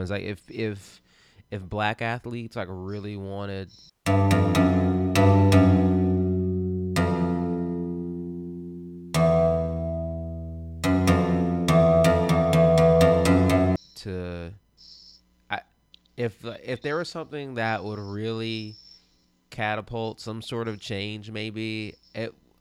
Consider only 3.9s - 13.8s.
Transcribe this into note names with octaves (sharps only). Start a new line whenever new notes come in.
G2
F2
F#2
G2
F#2
F2
E2
F#2
F2
E2
F2
E2
E2
E2
F2
F#2
F#2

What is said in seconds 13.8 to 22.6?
to, if if there was something that would really catapult some sort of change, maybe it